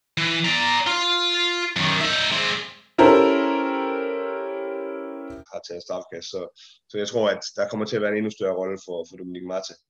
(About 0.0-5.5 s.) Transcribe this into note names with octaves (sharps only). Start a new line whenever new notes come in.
E3
D5 A#5
F4
F#2 D#3
D#4 E5
G#3 C4
C#4 E4 G4 A4 A#4 C5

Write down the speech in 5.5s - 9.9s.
har taget straffekast. Så, så jeg tror, at der kommer til at være en endnu større rolle for, for Dominik Marte.